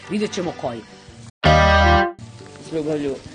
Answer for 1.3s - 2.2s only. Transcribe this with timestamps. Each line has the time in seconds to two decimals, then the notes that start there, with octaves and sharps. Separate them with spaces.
1.45 D#2 G3 D#5 F5
1.85 F4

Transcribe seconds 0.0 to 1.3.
Vidjet ćemo koji.